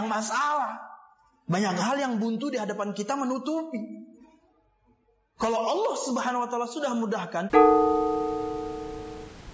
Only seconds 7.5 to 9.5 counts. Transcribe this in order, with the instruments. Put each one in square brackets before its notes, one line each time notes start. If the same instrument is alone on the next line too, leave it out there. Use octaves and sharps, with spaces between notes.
[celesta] D#4 A4 A#4 F#5 A5 D#6